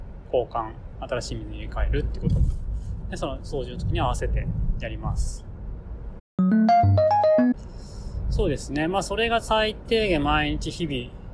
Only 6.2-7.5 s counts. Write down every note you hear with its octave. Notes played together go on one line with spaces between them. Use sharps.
F#3
A3
F5
G2
D#5
G#5
D#5
B3